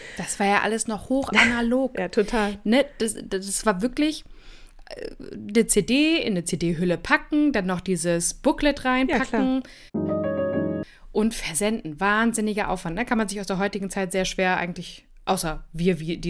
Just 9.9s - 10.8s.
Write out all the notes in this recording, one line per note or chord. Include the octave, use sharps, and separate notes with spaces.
F#2 E3 G#3 D#4
D#5
C#5
C#5
F#2 E3 G#3 D#4 C#5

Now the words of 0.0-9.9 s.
Das war ja alles noch hoch analog. Ja, total. Ne, das, das war wirklich äh, eine CD in eine CD-Hülle packen, dann noch dieses Booklet reinpacken